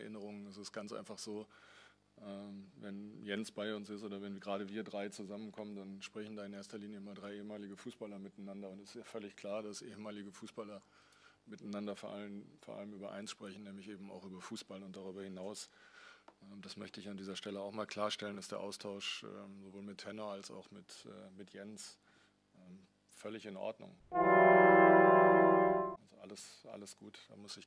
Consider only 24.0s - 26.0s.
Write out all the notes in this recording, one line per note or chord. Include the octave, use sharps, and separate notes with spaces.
E3 F#3 G3 E4 F4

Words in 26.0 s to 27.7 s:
Also alles, alles gut, da muss sich